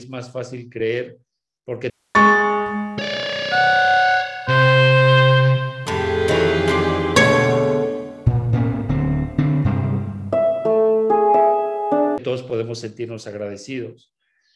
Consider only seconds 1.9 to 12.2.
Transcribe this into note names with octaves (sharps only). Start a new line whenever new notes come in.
G#3 C#6 A6
C#5 D5
F#5
C3 C5
F2 A2 A3 G4 G#4
D#3 E3 F#3 A3
G#3 C4 D5
B2 D3 A3 C#5
A#2
A2 A#3 B3 C#4
D1 D3 C4
D3 C4 D4
G2 C3 G3 G#3
E5
A3
G#4
E5
D4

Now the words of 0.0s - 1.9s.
es más fácil creer porque